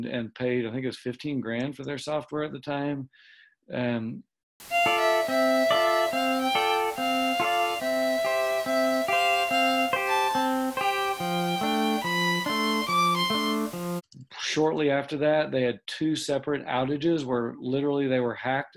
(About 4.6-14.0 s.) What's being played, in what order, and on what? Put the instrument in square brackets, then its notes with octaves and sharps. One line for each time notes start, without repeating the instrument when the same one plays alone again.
[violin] F5
[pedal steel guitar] F4 A4 D5
[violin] E5
[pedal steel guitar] C4 [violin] E5
[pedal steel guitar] F4 A4 D5
[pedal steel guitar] C4 [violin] F5
[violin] G5
[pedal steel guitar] F4 A4 D5
[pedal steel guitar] C4 [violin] F5
[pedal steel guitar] F4 A4 D5
[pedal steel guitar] C4 [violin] E5
[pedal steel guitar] G4 C5
[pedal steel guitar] C4 [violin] E5
[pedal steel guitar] G4 C5 [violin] F5
[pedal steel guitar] C4 [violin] F5
[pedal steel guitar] G4 C5
[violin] A5
[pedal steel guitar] C4
[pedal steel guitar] G4 C5 [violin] G5
[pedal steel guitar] F3 [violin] G5
[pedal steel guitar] A3 D4
[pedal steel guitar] F3 [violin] B5
[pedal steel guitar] A3 D4 [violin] C6
[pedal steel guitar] F3 [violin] D6
[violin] C6
[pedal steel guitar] A3 D4
F3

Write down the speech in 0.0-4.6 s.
and paid, I think it was 15 grand for their software at the time. Um,